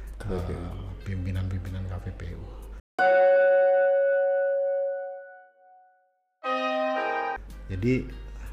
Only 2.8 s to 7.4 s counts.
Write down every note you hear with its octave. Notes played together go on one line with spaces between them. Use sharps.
C#5 F#5
C4 D#5
A2 G#4 A#4 G5